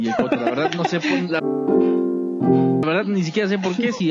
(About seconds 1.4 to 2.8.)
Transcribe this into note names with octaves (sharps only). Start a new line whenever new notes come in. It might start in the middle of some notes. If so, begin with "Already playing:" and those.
Already playing: D3 A3 C4 G4
G3 C4 F4 A4
C3 F3 C4 G4 A#4